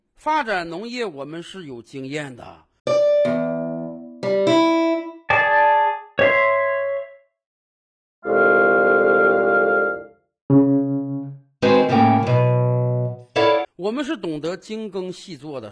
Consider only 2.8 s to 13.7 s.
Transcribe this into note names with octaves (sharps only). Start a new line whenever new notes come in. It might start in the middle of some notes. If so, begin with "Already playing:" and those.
D5
E2
G3
E4
G#4 D5 A5
C#5 E5 C6
C2 F2 D3 G#3 F5
C#3
D#3 G#3 C4 F#4 B4 C5
A2 C#3 A3 A#3 G5
B2 F#3
E4 A4 C#5 D5 F5 F#5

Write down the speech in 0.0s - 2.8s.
发展农业，我们是有经验的。